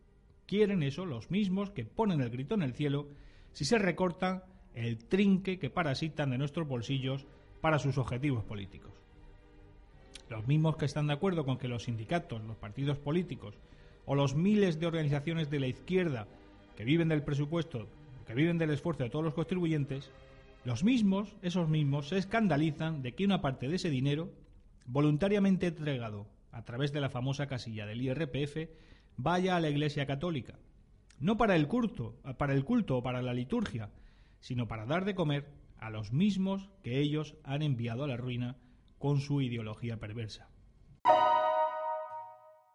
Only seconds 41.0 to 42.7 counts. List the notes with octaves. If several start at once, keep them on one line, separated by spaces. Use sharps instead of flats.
D#5 F#5 A#5 B5